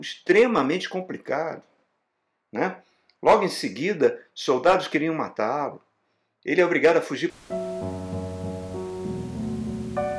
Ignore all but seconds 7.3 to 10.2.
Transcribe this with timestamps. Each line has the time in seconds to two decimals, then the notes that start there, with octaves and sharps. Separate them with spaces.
7.50 F#3 E5
7.81 F#2
8.12 F#2
8.43 F#2
8.74 F#3
9.05 E1
9.34 D2
9.66 F#3
9.97 D5 F#5